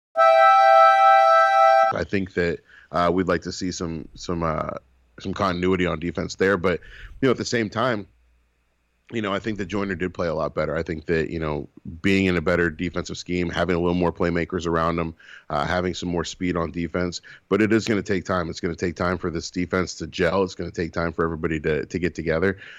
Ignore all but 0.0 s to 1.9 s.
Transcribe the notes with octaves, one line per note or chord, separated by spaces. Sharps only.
E5 G5